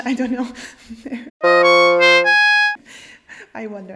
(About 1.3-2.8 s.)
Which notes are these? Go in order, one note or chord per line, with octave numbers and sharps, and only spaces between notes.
F3 D#5
C#6
C5
G#5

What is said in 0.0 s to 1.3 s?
I don't know.